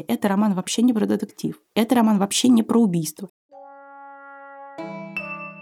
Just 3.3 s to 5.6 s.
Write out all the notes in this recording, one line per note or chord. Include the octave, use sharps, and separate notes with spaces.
C#4 C#5 G5 G#5
E3 G3 E4 A4
D4 D5 D#5 D#6 E7